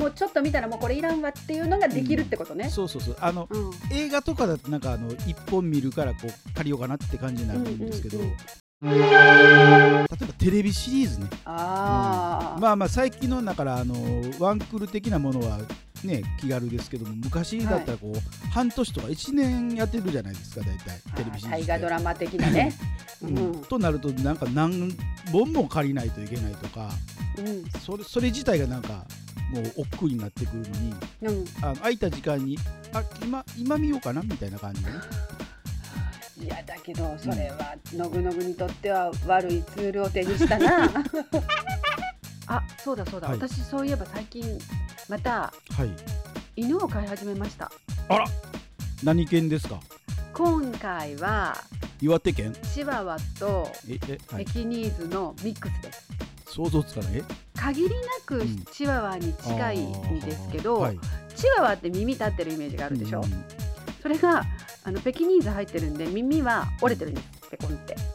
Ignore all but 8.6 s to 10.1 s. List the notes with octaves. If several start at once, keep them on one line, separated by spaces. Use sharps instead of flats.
D3 G#4
G5